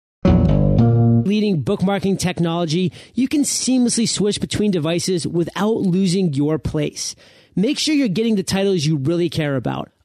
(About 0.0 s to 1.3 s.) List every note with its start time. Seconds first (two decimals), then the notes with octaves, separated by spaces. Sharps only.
0.25 A#1 E2 F#3
0.48 G1
0.78 A#2 A#3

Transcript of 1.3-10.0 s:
leading bookmarking technology, you can seamlessly switch between devices without losing your place. Make sure you're getting the titles you really care about.